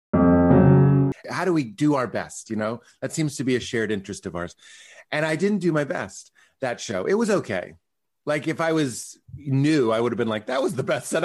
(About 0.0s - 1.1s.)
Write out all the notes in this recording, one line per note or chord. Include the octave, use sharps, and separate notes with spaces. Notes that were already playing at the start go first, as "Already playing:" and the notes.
F2
C#3 F#3